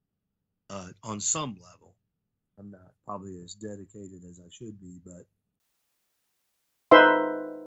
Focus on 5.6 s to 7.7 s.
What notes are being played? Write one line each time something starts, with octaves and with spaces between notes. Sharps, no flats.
D#4 B4 C5 E5 C6